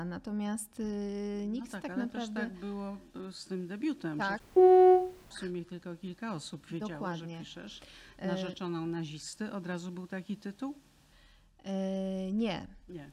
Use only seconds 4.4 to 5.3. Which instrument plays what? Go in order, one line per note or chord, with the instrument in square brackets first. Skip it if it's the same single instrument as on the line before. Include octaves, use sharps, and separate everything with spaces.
[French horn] F#4